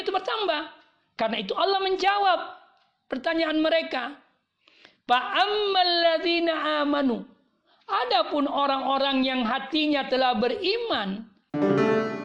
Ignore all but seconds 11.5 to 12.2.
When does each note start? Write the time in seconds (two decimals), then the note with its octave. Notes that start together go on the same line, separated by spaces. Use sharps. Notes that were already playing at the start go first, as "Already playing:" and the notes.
11.54 D3
11.62 G3
11.70 C#3
11.78 A3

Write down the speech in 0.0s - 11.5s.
itu bertambah. Karena itu Allah menjawab pertanyaan mereka. Fa'ammalladzina amanu. Adapun orang-orang yang hatinya telah beriman,